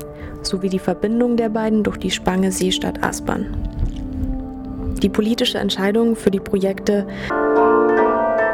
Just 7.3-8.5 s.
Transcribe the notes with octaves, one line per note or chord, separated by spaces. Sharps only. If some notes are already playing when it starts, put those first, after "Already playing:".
Already playing: A2 D3 G3 C4 D4 F4
A#2 F3 A#3 F4
A4
A2 E3 A#3 G4
E3 A4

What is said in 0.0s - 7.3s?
sowie die Verbindung der beiden durch die Spange Seestadt Aspern. Die politische Entscheidungen für die Projekte